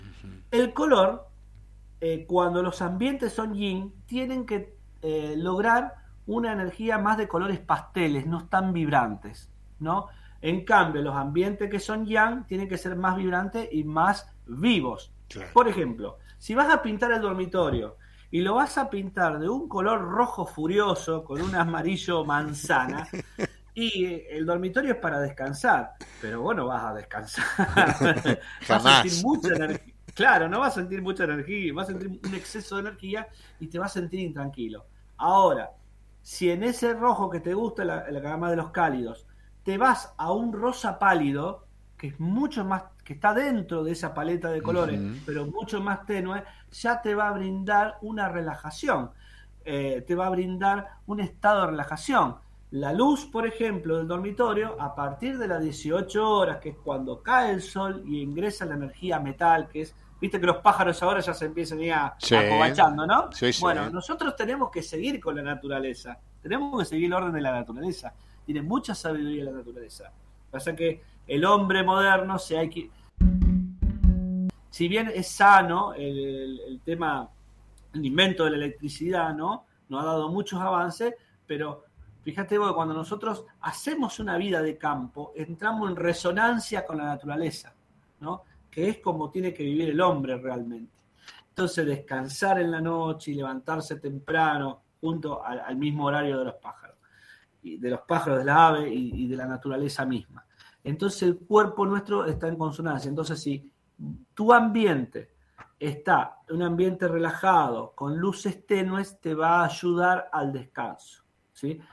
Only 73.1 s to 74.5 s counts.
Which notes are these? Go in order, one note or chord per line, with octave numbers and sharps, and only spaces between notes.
F#3
F#3
G3
F#3